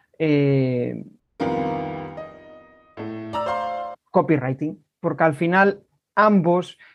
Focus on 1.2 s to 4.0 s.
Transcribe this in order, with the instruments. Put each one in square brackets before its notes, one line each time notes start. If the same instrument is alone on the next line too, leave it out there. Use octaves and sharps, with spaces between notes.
[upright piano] C2 F2 D#3 B3 F4 A#4
D#5
A2 A3
D5 A#5 E6
C5 D5 F5 C6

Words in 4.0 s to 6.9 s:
copywriting, porque al final ambos